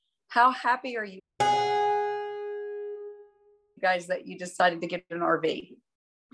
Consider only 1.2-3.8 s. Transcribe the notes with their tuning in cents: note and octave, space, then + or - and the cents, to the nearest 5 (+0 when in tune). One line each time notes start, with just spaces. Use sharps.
G#4 -10 F#5 +0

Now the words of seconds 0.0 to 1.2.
how happy are you